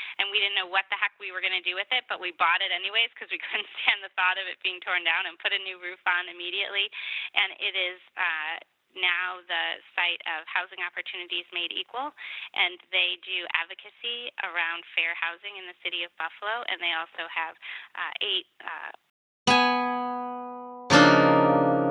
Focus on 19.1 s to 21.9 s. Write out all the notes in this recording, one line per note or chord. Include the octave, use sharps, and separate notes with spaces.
B3 G#5
C#3 F3 A#3 D4 D#4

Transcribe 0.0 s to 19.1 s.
and we didn't know what the heck we were going to do with it, but we bought it anyways because we couldn't stand the thought of it being torn down, and put a new roof on immediately, and it is. Uh, now the site of Housing Opportunities Made Equal, and they do advocacy around fair housing in the city of Buffalo, and they also have uh, eight. Uh,